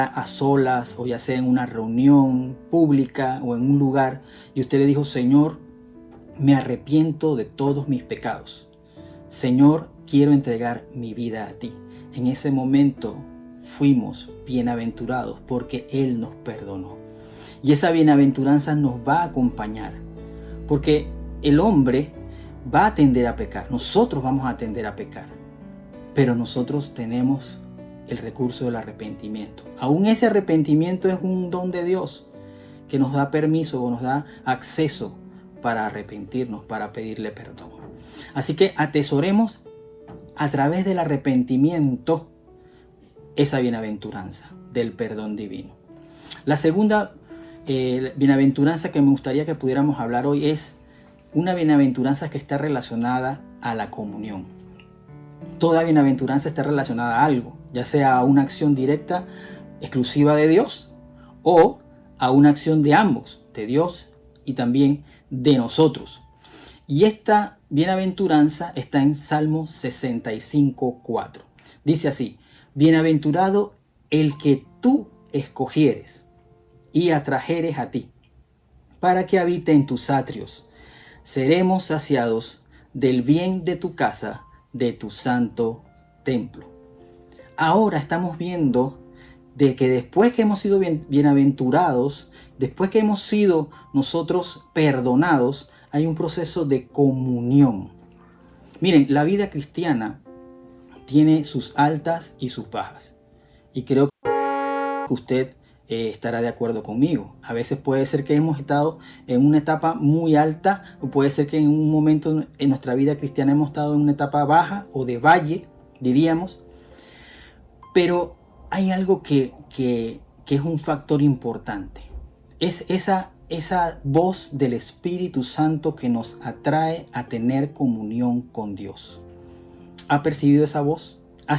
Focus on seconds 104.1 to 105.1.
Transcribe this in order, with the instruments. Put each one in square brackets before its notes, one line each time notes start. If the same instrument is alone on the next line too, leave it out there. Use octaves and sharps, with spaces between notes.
[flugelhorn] C#4 [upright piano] G#4 A#4